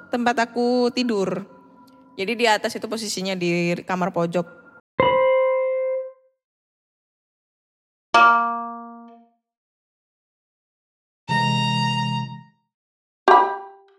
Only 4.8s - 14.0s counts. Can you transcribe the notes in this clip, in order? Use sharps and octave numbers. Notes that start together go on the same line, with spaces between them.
C5 B5
A#3
C3 E3 G#3 A#5
G4 B5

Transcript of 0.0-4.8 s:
tempat aku tidur. Jadi di atas itu posisinya di kamar pojok